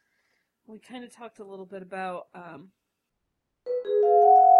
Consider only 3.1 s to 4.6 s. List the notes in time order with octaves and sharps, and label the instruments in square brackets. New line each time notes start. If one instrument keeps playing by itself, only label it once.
[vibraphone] B4
G#4
F5
F#5
F5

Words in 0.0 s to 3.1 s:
We kind of talked a little bit about, um,